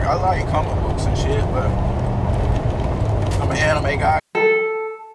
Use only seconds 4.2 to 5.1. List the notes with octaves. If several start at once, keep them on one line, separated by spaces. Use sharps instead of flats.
A4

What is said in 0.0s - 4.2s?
I like comic books and shit, but I'm an anime guy.